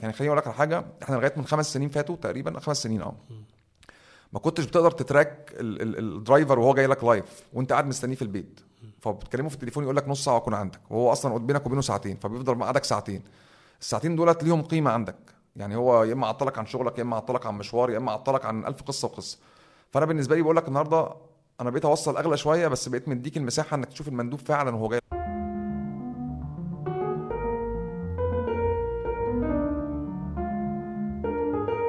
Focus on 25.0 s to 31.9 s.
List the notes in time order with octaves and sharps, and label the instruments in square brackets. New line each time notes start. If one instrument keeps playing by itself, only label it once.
[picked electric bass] D#2 [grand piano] F4
[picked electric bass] G#3
D#2
G#3
D3
D3
B3
B3
D2
D3
F3
D3
[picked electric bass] D#3 [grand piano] F#4
[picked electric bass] A#3 [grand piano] G#4
[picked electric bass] D#3
[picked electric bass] G#1 [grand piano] A#4
[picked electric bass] A#3
G#1
F3
F3
F2
[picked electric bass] F2 [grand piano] B4
[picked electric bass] A#3 [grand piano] B4
[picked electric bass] F2 [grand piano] A#4
[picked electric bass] A#1
A#1
A#1
[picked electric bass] A#1 [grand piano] A#4
[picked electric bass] G#2
[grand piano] B3
[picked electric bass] A#1
[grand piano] D#4
[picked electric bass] D2 [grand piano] D4
[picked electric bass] D2
D2
D3
F#3
D2
[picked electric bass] G#3 [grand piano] F4
[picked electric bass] G#3
D3
G#3
G#3
D#2
[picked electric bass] D4 [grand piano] A#4
[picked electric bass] D4
[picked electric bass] G#2 [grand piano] G#4
[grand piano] A#4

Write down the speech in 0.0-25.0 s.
يعني خليني أقول لك على حاجة إحنا لغاية من خمس سنين فاتوا تقريبا خمس سنين آه ما كنتش بتقدر ت track ال- ال- ال driver وهو جاي لك live وأنت قاعد مستنيه في البيت. فبتكلمه في التليفون يقول لك نص ساعة وأكون عندك. وهو أصلا بينك وبينه ساعتين فبيفضل مقعدك ساعتين. الساعتين دولت ليهم قيمة عندك. يعني هو يا إما عطلك عن شغلك يا إما عطلك عن مشوار يا إما عطلك عن ألف قصة وقصة. فأنا بالنسبة لي بقول لك النهارده أنا بقيت اوصل اغلى شوية بس بقيت مديك المساحه انك تشوف المندوب فعلا وهو جاي